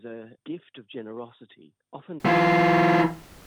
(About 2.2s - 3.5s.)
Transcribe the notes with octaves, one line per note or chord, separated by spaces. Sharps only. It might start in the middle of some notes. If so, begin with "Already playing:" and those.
E3 F4